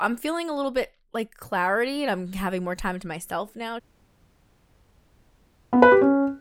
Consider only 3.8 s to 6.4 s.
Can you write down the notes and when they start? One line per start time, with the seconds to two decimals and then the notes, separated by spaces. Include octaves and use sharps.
5.73 B3
5.82 B4
5.92 G4
6.01 C#4